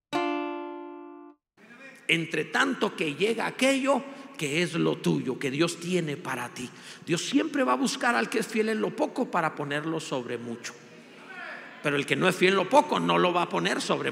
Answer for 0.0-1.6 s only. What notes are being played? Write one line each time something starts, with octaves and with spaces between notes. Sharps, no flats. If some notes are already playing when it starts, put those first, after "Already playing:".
D4 F4